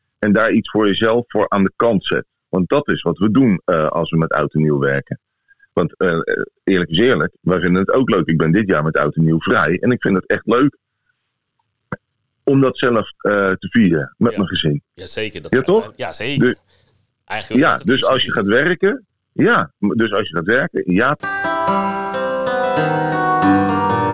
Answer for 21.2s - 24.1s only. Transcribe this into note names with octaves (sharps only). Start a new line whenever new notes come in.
G4
E4
G3
C4
B3
E5
D#3
F#4
G2
A#3
A#2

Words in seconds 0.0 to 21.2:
en daar iets voor jezelf voor aan de kant zet. Want dat is wat we doen eh, als we met oud en nieuw werken. Want eh, eerlijk is eerlijk, wij vinden het ook leuk. Ik ben dit jaar met oud en nieuw vrij. En ik vind het echt leuk om dat zelf te vieren met Ja. mijn gezin. Jazeker. Dat Ja, toch? Ja, zeker. Dus- Eigenlijk Ja, dus als je gaat werken, ja, dus als je gaat werken, ja, het